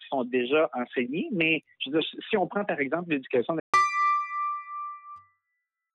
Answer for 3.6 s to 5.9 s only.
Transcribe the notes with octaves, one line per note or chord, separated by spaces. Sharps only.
D6 B6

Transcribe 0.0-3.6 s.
qui sont déjà enseignés, mais je veux dire, si on prend par exemple l'éducation de